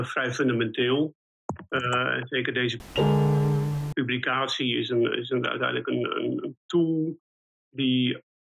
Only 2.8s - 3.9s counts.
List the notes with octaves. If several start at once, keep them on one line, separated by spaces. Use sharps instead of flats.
D3 G#3 A#4 F7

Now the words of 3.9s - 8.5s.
publicatie is, een, is een, uiteindelijk een, een, tool die